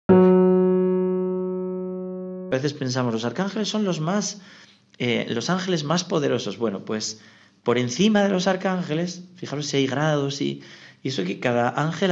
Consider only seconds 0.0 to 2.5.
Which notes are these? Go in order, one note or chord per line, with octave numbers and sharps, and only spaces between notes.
F#3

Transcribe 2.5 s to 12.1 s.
a veces pensamos, los arcángeles son los más, eh, los ángeles más poderosos. Bueno, pues por encima de los arcángeles, fijaros si hay grados y, eso que cada ángel